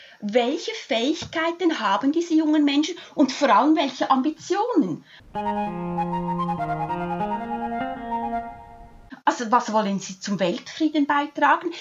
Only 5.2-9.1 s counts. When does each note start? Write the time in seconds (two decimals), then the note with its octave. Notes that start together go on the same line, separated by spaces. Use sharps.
5.35 G#3 G#5
5.45 A#5
5.55 G#5
5.67 F3
5.97 G#5
6.12 A#5
6.27 A#5
6.38 C6
6.48 G#5
6.58 D#3 F5
6.68 F5
6.79 G#5
6.89 F3 A#5
6.99 F5
7.09 G#5
7.19 G#3 G#5
7.30 A#5
7.34 A#3 F5
7.50 G#5
7.61 G#5
7.70 F5
7.81 C4
7.97 A#3
8.11 A#5
8.22 G#5
8.32 F5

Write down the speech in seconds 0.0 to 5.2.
welche Fähigkeiten haben diese jungen Menschen und vor allem welche Ambitionen.